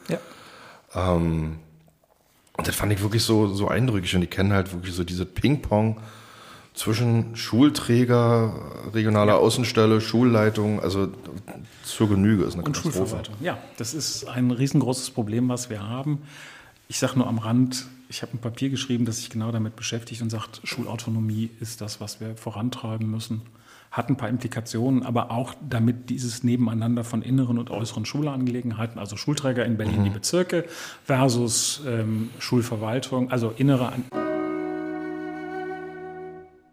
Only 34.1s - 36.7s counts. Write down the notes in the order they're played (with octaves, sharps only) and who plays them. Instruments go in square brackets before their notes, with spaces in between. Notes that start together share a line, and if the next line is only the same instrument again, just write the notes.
[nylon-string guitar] E2 D#4 D#5 [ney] F#4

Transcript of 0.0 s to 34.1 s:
Ja. Ähm, und das fand ich wirklich so, so eindrücklich und ich kenne halt wirklich so diese Ping-Pong- zwischen Schulträger, regionaler ja. Außenstelle, Schulleitung, also zur Genüge ist eine Und Schulverwaltung. Ja, das ist ein riesengroßes Problem, was wir haben. Ich sage nur am Rand, ich habe ein Papier geschrieben, das sich genau damit beschäftigt und sagt, Schulautonomie ist das, was wir vorantreiben müssen. Hat ein paar Implikationen, aber auch damit dieses Nebeneinander von inneren und äußeren Schulangelegenheiten, also Schulträger in Berlin, mhm. die Bezirke, versus ähm, Schulverwaltung, also innere,